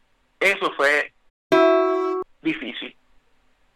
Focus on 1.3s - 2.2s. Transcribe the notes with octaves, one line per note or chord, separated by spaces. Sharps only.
E4 F#4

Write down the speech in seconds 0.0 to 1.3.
eso fue